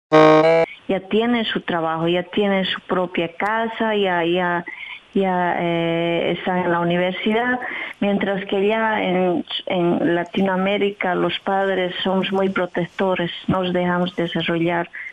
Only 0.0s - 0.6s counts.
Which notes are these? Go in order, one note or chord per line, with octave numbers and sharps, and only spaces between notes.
D#3
E3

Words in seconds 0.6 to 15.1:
ya tienen su trabajo, ya tienen su propia casa, ya, ya, ya eh, están en la universidad, mientras que ya en, en Latinoamérica los padres somos muy protectores, nos dejamos desarrollar